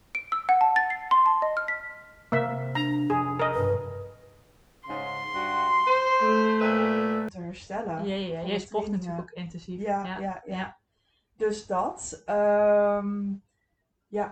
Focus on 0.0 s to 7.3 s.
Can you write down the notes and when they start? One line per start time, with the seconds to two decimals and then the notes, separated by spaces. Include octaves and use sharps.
0.15 D7
0.32 E6
0.49 F#5
0.61 A5
0.76 A6
0.90 C7
1.11 C6
1.26 A5
1.42 D#5
1.57 F6
1.68 B6
2.32 C3 A#3 E5
2.75 D4 A#5
3.10 F1 G#4
3.39 A4 A#4 D#5 G5
3.54 B1 G2 B4
4.88 G#2 C#3 C6
5.34 G2 F#4
5.87 C5
6.24 A3
6.61 A#2 B4 E5